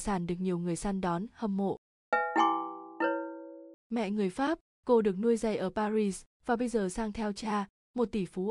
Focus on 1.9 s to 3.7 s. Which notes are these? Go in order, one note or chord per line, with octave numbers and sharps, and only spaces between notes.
B4 E5 G#5
E4 G4 G5 G#5 C6 D6
E4 B4 C#5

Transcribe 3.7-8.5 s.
Mẹ người Pháp, cô được nuôi dạy ở Paris và bây giờ sang theo cha, một tỷ phú